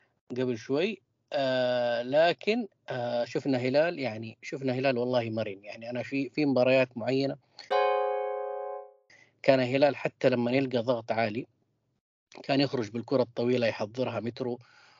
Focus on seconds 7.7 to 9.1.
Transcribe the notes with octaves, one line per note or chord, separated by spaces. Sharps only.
G#4 C5 C#5 F#5 G#5 C6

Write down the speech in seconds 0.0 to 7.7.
قبل شوي. آه لكن آه شفنا هلال يعني شفنا هلال والله مرن. يعني أنا في في مباريات معينة